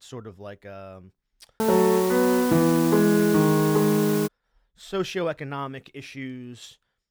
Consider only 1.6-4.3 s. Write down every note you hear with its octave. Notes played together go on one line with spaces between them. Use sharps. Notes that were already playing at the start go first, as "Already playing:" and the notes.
Already playing: A3
F#3
B3
E3
G#3
D#3
G#3